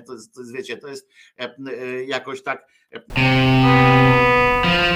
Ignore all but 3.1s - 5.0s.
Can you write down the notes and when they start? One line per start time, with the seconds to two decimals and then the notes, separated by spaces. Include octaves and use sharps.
3.17 C3
3.64 B3
4.64 F3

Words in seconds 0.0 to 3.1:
To jest, to jest wiecie, to jest jakoś tak,